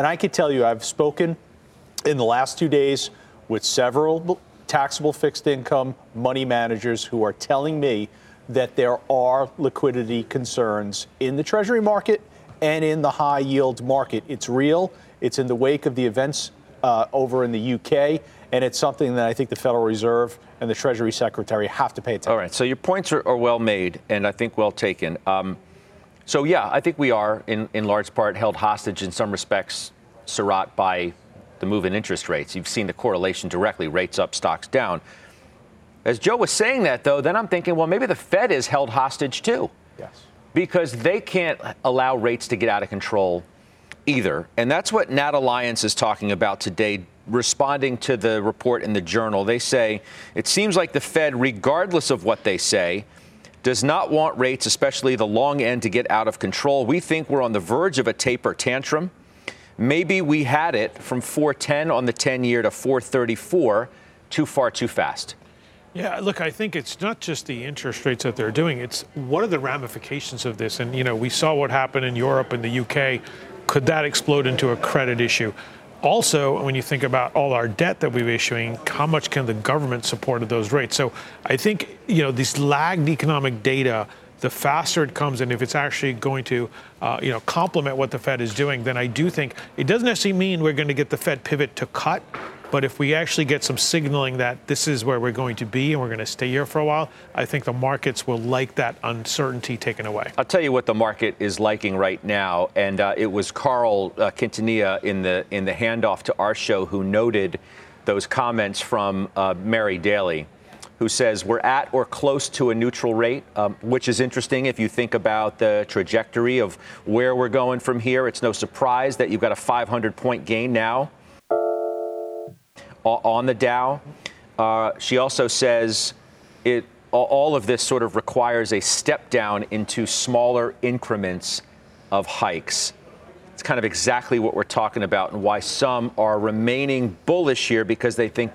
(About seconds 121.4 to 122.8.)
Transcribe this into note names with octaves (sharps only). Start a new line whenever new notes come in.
F4 A4 D5 E5 F5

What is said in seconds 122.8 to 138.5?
on the Dow. Uh, she also says it all of this sort of requires a step down into smaller increments of hikes. It's kind of exactly what we're talking about and why some are remaining bullish here because they think